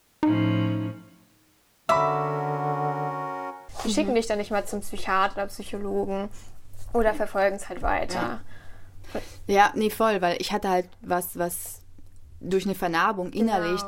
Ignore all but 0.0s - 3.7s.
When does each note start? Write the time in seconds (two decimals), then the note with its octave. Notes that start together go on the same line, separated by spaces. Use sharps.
0.23 A2 F3 C#4 D#4
1.89 D3 C#4 F#4 A#4 E5 B5 D6 E6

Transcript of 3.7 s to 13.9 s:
Die mhm. schicken dich dann nicht mal zum Psychiater oder Psychologen oder verfolgen es halt weiter. Ja. ja, nee, voll, weil ich hatte halt was, was durch eine Vernarbung innerlich genau.